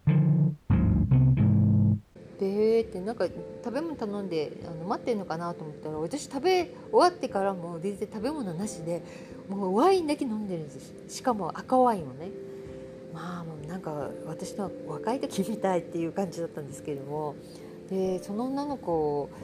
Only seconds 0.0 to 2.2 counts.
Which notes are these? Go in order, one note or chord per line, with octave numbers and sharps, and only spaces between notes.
D3 D#3 F3
G1 D2 G#2 F3
C2 C3 B3
G#2 C3 E3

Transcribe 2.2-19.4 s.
でってなんか食べ物頼んであの待ってるのかなと思ったら私食べ終わってからも全然食べ物なしでもうワインだけ飲んでるんです。しかも赤ワインをね。まあもうなんか私の若い時みたいっていう感じだったんですけれども。でその女の子